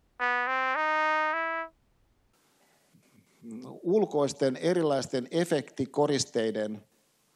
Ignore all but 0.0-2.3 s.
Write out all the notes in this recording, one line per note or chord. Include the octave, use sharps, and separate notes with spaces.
B3
C4
D#4
E4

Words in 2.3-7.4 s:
ulkoisten erilaisten efektikoristeiden